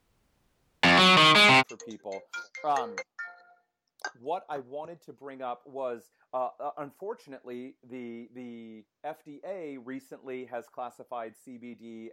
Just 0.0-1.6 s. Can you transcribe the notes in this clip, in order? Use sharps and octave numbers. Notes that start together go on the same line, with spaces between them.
F2
F#3
D#3
G#3
C3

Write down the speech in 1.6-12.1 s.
for people. Um, what I wanted to bring up was, uh, uh unfortunately, the the FDA recently has classified CBD